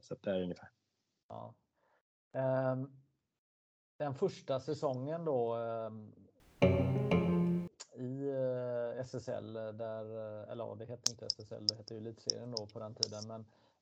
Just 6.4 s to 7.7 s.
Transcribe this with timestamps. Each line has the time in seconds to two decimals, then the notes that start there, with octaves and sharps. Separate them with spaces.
6.62 F#2 C3
6.79 C3
6.96 G#3
7.12 F2 F3
7.28 F3